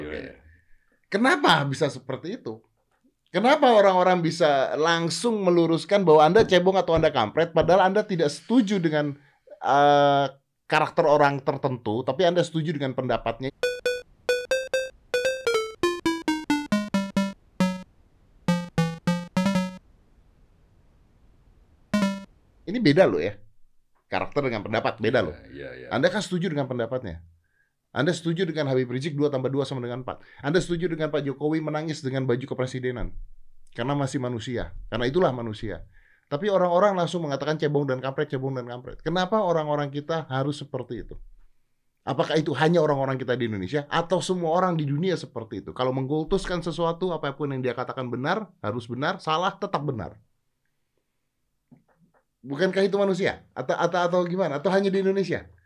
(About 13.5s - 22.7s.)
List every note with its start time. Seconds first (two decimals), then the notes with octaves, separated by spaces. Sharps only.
13.63 B4
13.85 B4
14.29 B4
14.51 C5
14.73 C5
15.14 B4
15.25 C5
15.47 A#4
15.54 A4
15.83 F4
16.06 E4
16.28 D#4
16.50 D4
16.72 G#3
16.94 G3
17.16 G3
17.60 F#3
18.48 F3
18.78 E3
19.07 F3
19.37 F#3
19.46 G3
19.54 F#3
21.94 G#3
22.02 G3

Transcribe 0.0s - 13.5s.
gimana? Kenapa bisa seperti itu? Kenapa orang-orang bisa langsung meluruskan bahwa Anda cebong atau Anda kampret padahal Anda tidak setuju dengan eh, karakter orang tertentu, tapi Anda setuju dengan pendapatnya.